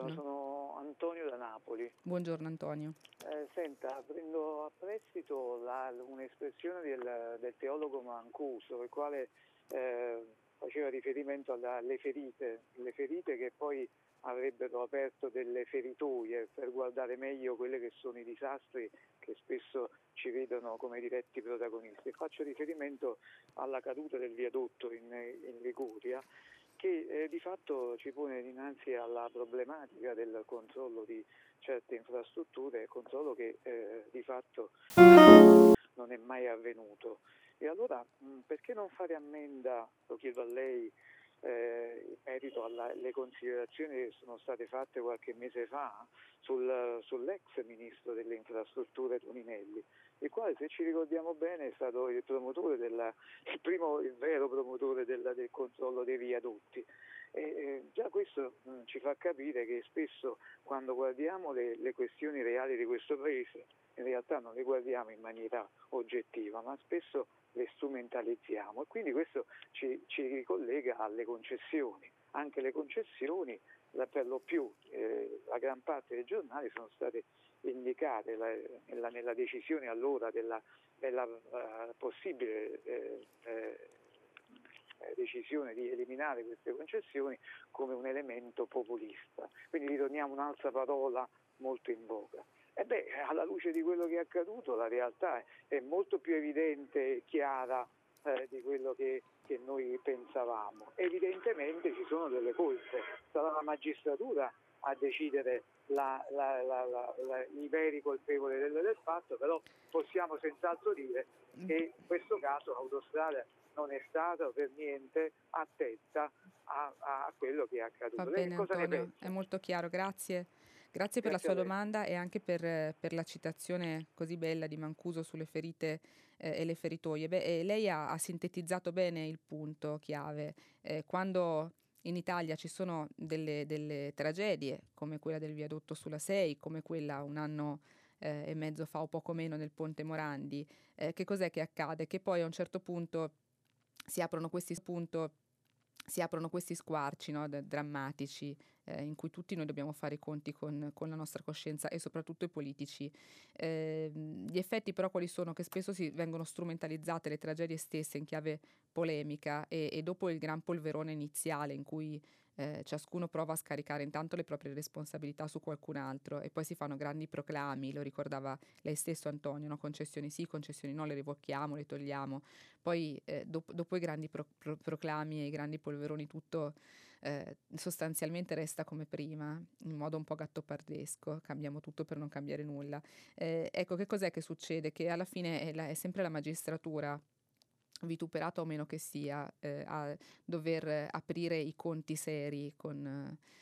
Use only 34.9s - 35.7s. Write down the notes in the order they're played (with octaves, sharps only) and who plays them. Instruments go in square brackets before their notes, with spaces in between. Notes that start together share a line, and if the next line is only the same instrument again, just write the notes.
[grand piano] F#3 [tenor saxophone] F4
[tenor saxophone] D#4
[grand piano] A3 C#4 F4 G#4